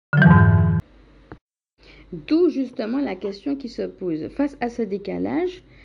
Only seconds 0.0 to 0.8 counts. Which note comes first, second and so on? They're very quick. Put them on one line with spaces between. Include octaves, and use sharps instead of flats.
D3 F#3 E3 F2 G#2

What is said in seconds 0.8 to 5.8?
D'où justement la question qui se pose. Face à ce décalage,